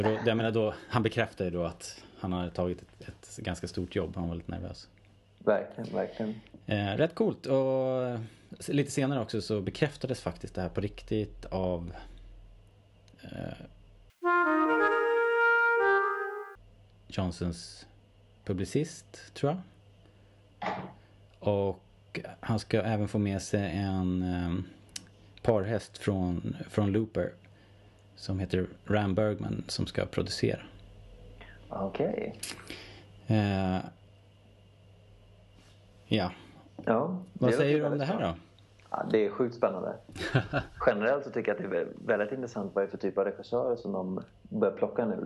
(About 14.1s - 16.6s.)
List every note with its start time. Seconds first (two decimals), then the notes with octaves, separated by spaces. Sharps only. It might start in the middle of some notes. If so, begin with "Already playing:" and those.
14.23 F4
14.45 D#4
14.67 A#4
14.79 G#4
14.90 A#4
15.79 G4
16.01 G#4